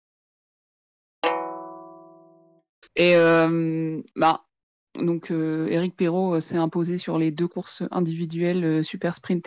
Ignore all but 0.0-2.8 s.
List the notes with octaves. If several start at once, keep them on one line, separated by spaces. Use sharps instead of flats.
E3 F#3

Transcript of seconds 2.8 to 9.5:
Et euh, bah, donc euh, Eric Perrault euh, s'est imposé sur les deux courses individuelles, euh, super sprint